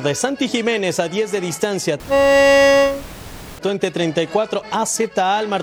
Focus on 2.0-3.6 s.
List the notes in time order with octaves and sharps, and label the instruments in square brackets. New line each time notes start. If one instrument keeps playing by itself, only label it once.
[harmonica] C#4